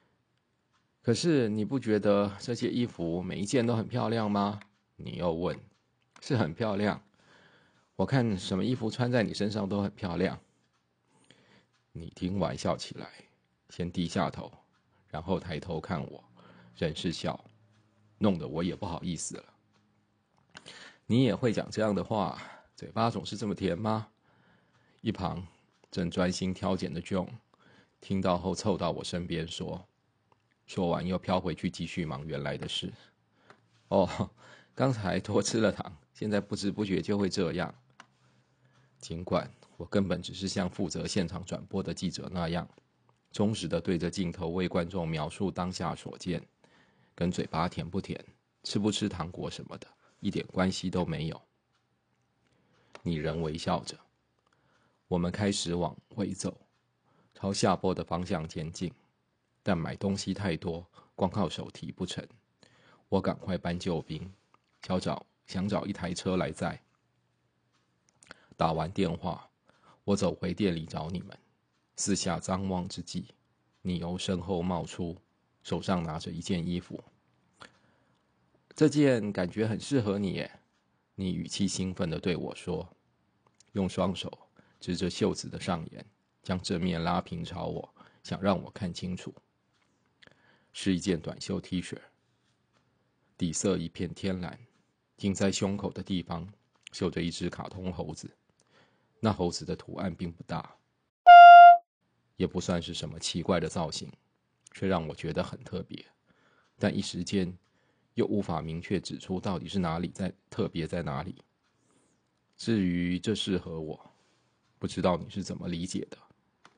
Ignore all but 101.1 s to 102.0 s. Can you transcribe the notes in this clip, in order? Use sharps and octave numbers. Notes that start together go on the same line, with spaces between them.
F5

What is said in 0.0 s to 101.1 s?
可是你不觉得这些衣服每一件都很漂亮吗？你又问：“是很漂亮。”我看什么衣服穿在你身上都很漂亮。你听完笑起来，先低下头，然后抬头看我，仍是笑，弄得我也不好意思了。你也会讲这样的话，嘴巴总是这么甜吗？一旁 正专心挑拣的 John，听到后凑到我身边说，说完又飘回去继续忙原来的事。哦，刚才多吃了糖，现在不知不觉就会这样。尽管我根本只是像负责现场转播的记者那样，忠实的对着镜头为观众描述当下所见，跟嘴巴甜不甜、吃不吃糖果什么的，一点关系都没有。你仍微笑着，我们开始往回走，朝下坡的方向前进。但买东西太多，光靠手提不成，我赶快搬救兵，想找想找一台车来载。打完电话，我走回店里找你们。四下张望之际，你由身后冒出，手上拿着一件衣服。这件感觉很适合你耶，你语气兴奋的对我说，用双手指着袖子的上沿，将正面拉平朝我，想让我看清楚。是一件短袖 T 恤，底色一片天蓝，紧在胸口的地方绣着一只卡通猴子。那猴子的图案并不大，